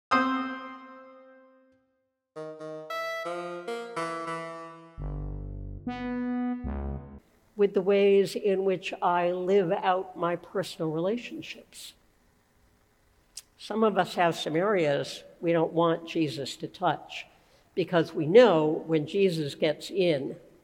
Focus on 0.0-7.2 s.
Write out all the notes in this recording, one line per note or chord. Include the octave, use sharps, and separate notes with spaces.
C4 C5 D#6 E6
D#3
D#3
E5
F3
A#3
E3
E3
G1
B3
C#2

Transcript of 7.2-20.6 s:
with the ways in which I live out my personal relationships. Some of us have some areas we don't want Jesus to touch because we know when Jesus gets in,